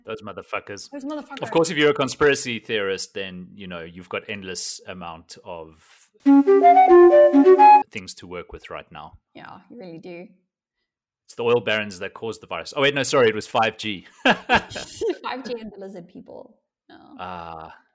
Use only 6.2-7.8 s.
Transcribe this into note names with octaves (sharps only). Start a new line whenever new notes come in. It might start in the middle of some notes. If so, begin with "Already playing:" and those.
C#4
G4
F5
F#5
F4
D5
C#4
F#4
G#5